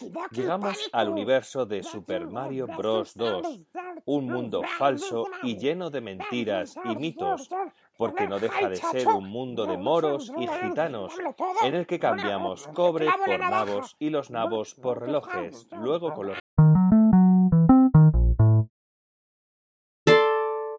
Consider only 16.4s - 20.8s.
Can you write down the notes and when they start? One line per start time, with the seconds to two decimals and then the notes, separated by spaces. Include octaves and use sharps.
16.58 D#3
16.75 F#3
16.92 A3
17.13 F#3
17.52 E3
17.69 C4
17.94 D#3
18.14 A#1
18.39 A2
20.07 A4 D5 C6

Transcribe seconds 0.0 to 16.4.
llegamos al universo de Super Mario Bros. 2, un mundo falso y lleno de mentiras y mitos, porque no deja de ser un mundo de moros y gitanos, en el que cambiamos cobre por nabos y los nabos por relojes, luego con los